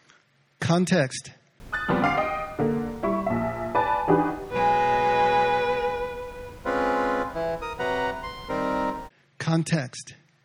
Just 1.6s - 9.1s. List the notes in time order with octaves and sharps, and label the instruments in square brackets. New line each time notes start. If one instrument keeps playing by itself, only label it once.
[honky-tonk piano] D#6 F#6 A6
A#2 F3 G3 B3 C4
D2 G4 F5 D6 C7
D#5 G5 D#6
D3 A#3
G3 E4 C#6
A#1 E5
B4 D5 G#5 A5 B5
E3 D4 D#4 F#4 G4 B4
[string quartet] B2 F#3 G#3 [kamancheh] B4
[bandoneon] G#3 C4 C#4 F4 B4
E3 E4
A#4 D#6
C3 F#3 B4 F#5 A#5
C6
D#3 G3 C4 A#4